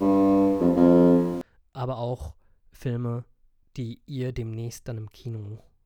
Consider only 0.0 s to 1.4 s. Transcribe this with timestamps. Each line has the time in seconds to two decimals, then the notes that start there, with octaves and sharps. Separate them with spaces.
0.01 G2
0.60 F2
0.76 F2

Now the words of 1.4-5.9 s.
aber auch Filme, die ihr demnächst dann im Kino